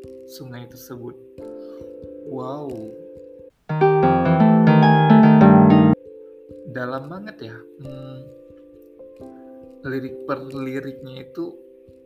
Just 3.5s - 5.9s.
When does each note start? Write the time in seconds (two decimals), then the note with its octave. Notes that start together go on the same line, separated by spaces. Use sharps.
3.69 D#3
3.81 G4
4.03 F2
4.25 E3
4.40 A3
4.67 D#3
4.82 G#5
5.09 A3
5.23 D#3
5.41 G2
5.70 D#4